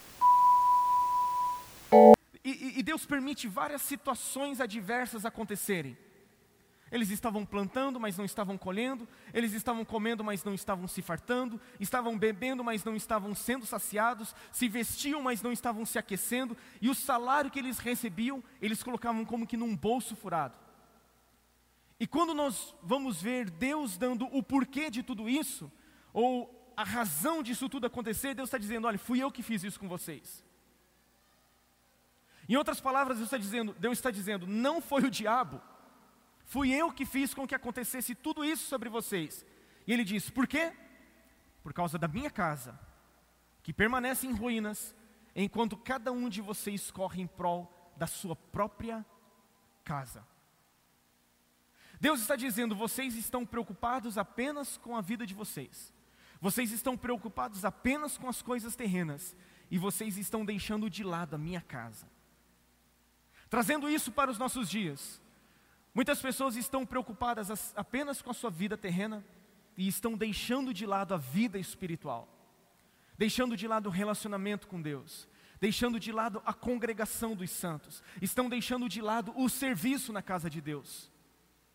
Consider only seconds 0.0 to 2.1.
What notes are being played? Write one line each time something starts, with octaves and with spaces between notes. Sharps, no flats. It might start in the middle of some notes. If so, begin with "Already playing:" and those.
B5
A3 A4 B4 D5 F#5 G#5